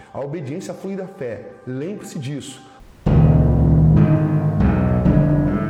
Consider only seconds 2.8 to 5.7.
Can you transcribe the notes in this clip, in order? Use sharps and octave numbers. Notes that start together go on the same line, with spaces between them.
D#1 C#2 D#3
G#2 D3 D#3
B1 E2 A2
F1 D3 G3 G#3
A2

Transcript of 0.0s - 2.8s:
A obediência flui da fé. Lembre-se disso.